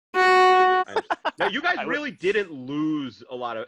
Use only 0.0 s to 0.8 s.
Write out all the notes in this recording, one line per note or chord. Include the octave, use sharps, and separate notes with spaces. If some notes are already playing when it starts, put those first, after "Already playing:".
F#4